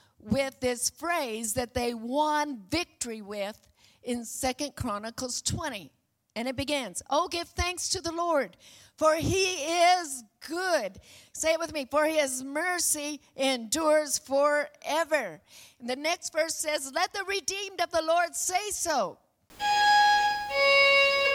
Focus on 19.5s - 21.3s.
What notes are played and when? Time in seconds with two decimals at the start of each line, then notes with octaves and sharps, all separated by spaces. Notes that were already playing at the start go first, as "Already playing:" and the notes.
19.62 G#5
20.52 C#5